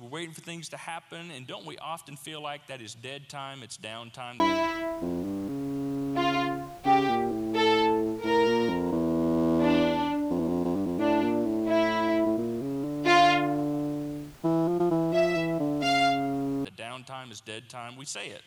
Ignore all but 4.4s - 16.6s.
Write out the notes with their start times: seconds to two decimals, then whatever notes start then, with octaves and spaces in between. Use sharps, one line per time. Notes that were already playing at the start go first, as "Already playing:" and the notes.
Already playing: G2 E4
5.02 F2
5.24 G2
5.48 C#3
6.17 F4
6.85 C#3 G4
7.09 A#2
7.31 A2
7.55 A4
8.24 A2 A#4
8.47 A#2
8.69 F2
8.92 E2
9.62 D4
10.30 F2
10.39 E2
10.48 F2
10.65 F2
10.76 G2
10.86 F2
10.99 A2 D4
11.23 A#2
11.45 A2
11.69 E4
12.26 A2
12.38 A#2
12.61 C#3
12.84 D3
13.07 F4
14.44 E3
14.68 F3
14.80 F3
14.91 E3
15.13 F3 E5
15.37 E3
15.60 D3
15.82 C#3 F5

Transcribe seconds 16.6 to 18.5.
The downtime is dead time. We say it.